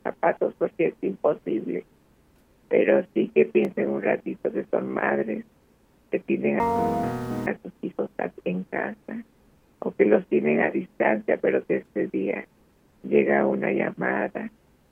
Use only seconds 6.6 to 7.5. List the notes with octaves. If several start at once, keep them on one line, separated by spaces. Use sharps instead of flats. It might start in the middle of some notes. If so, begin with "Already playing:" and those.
Already playing: F#2 A#3
E3 G#3 B3
B2
G#3 B3 D#4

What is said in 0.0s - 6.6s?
zapatos porque es imposible, pero sí que piensen un ratito que son madres, que tienen